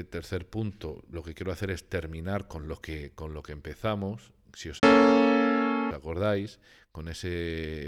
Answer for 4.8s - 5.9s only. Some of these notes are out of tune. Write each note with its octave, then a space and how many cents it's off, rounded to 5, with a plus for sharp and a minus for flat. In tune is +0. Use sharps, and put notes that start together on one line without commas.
A#3 +0 C#4 +0 A4 +0